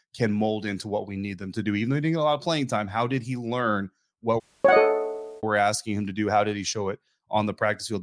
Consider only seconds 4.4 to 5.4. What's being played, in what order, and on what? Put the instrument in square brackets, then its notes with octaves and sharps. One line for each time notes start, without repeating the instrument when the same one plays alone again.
[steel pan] C#5
F#5
D#5
A4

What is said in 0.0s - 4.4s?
can mold into what we need them to do. Even though he didn't get a lot of playing time, how did he learn what